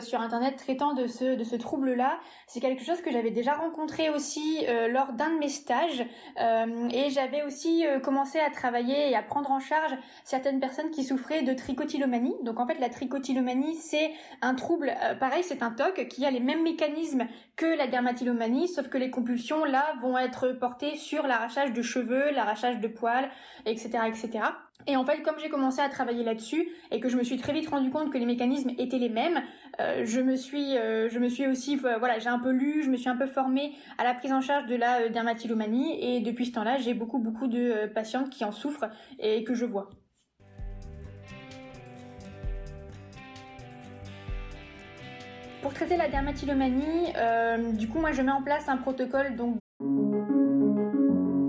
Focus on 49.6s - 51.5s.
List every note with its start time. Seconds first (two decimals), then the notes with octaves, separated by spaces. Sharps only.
49.80 C#3
49.97 G#3
50.12 G#4
50.29 C#4
50.44 C#3
50.61 G#3
50.77 G#4
50.93 C#4
51.09 F#2
51.25 C#3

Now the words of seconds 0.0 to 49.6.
sur internet traitant de ce de ce trouble là. C'est quelque chose que j'avais déjà rencontré aussi lors d'un de mes stages et j'avais aussi commencé à travailler et à prendre en charge certaines personnes qui souffraient de trichotillomanie. Donc en fait la trichotillomanie c'est un trouble pareil c'est un TOC qui a les mêmes mécanismes que la dermatillomanie sauf que les compulsions là vont être portées sur l'arrachage de cheveux, l'arrachage de poils, etc etc. Et en fait, comme j'ai commencé à travailler là-dessus et que je me suis très vite rendu compte que les mécanismes étaient les mêmes, euh, je me suis, euh, je me suis aussi, voilà, j'ai un peu lu, je me suis un peu formée à la prise en charge de la euh, dermatillomanie et depuis ce temps-là, j'ai beaucoup beaucoup de patientes qui en souffrent et que je vois. Pour traiter la dermatillomanie, euh, du coup, moi, je mets en place un protocole donc